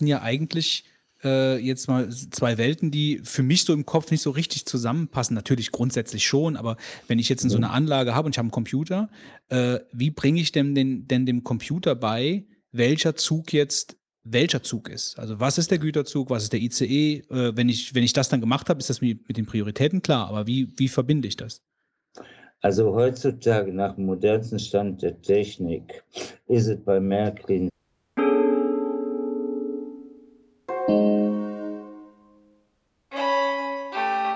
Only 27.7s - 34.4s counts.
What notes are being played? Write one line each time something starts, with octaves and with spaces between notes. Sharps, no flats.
B3 C#4 D4 G#4 A4
F#4 C5
G#3 D#4
C#4 B5
A3 G4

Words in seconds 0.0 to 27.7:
sind ja eigentlich äh, jetzt mal zwei Welten, die für mich so im Kopf nicht so richtig zusammenpassen. Natürlich grundsätzlich schon, aber wenn ich jetzt in so eine Anlage habe und ich habe einen Computer, äh, wie bringe ich denn, den, denn dem Computer bei, welcher Zug jetzt welcher Zug ist? Also was ist der Güterzug, was ist der ICE? Äh, wenn, ich, wenn ich das dann gemacht habe, ist das mit, mit den Prioritäten klar, aber wie, wie verbinde ich das? Also heutzutage nach dem modernsten Stand der Technik ist es bei Märklin